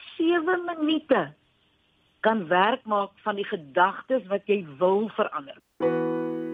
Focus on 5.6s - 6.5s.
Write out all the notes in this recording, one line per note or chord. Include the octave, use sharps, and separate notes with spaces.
E3 B3 F#4 B4